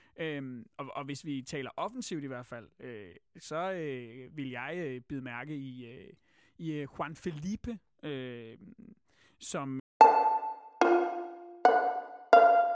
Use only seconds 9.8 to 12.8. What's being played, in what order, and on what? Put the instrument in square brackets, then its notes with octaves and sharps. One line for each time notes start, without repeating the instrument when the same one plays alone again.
[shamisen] A5
F4
F#5
F5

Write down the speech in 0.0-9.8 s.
Øh, og, og hvis vi taler offensivt i hvert fald, øh, så øh, vil jeg øh, bide mærke i, øh, i øh, Juan Felipe, øh, som...